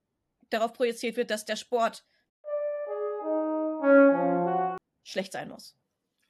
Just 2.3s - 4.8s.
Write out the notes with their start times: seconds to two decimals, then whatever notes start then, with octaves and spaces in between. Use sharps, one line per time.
2.46 D5
2.88 G#4
3.22 D#4
3.81 C#4
4.12 F3
4.46 F#4